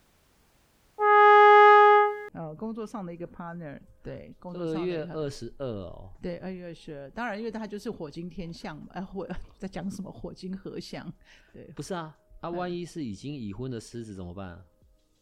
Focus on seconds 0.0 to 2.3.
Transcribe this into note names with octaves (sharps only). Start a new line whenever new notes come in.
G#4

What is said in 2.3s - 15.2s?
呃，工作上的一个 partner，对，工作上二月二十二哦，对，二月二十二。当然，因为他就是火金天象嘛，哎， 火在讲什么火金合相？对，不是啊，啊，万一是已经已婚的狮子怎么办？